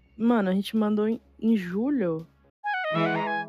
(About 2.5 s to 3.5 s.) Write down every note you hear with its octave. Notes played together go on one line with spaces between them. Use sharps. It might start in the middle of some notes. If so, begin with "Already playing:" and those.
G#5
F#5
D#5
E3 G#3 E5
F#5
A#5
G#5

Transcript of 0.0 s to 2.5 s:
mano, a gente mandou em, em julho,